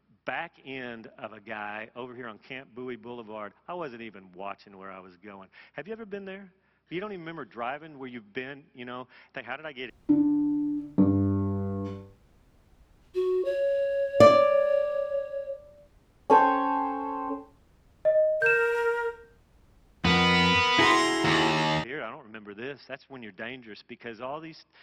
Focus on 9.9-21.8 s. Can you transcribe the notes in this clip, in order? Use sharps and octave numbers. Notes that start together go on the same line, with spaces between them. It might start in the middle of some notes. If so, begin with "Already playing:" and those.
D3
G2
F#4
C#5
D5
C#4 A4 C5 G5
D#5
A#4 G6 E7
F2 B3 A#4
E4 F#4 G#4 A#5 C6
D#2 A#5